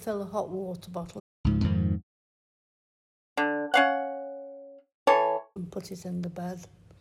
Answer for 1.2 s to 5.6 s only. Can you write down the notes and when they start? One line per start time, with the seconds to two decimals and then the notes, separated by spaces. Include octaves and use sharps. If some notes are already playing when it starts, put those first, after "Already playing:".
1.44 C#2 G#2 F3
1.64 F2 G#2 D#3 F3
3.37 D3
3.74 C#4 F5 F#5
5.07 E3 A4 C#5